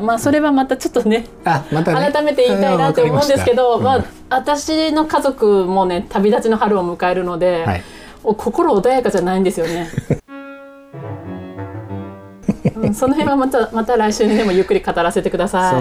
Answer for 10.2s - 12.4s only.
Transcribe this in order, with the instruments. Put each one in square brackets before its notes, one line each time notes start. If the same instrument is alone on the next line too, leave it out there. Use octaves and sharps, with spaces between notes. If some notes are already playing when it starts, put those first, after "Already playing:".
[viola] C#4
[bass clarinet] C#3 [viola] E3
[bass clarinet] A2
G2
[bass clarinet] F#2 [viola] F#3
[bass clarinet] G2
A2
[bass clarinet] G2 [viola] G3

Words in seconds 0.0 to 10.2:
まあそれはまたちょっとね、あまたね。改めて言いたいなって思うんですけど、まあ私の家族もね旅立ちの春を迎えるので、はい。お心穏やかじゃないんですよね。